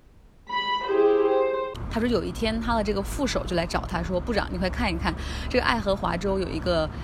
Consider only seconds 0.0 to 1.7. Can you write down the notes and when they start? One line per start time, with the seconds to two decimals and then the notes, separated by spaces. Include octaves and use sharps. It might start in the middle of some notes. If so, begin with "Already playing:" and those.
0.50 B5
0.87 E4 G4 G#4 C5
1.26 C5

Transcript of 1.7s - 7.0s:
他说有一天他的这个副手就来找他说：“部长，你快看一看，这个爱荷华州有一个